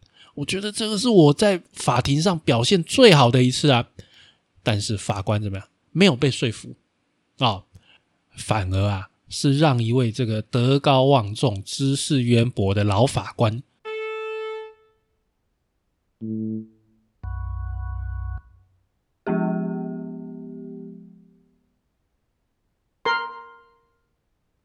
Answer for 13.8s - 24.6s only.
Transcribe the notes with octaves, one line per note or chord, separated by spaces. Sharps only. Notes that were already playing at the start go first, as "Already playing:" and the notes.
A4
A2
B1 F#2
F3 G#3 B3 G4
A#4 C6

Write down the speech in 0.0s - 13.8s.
我觉得这个是我在法庭上表现最好的一次啊，但是法官怎么样？没有被说服啊，反而啊，是让一位这个德高望重、知识渊博的老法官